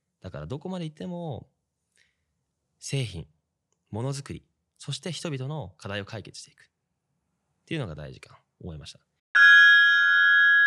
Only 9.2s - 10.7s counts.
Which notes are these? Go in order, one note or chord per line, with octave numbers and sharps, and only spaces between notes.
F6 F#6 G#6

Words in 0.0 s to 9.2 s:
だからどこまで行っても、製品、ものづくり、そして人々の課題を解決していく。っていうのが大事か思いました。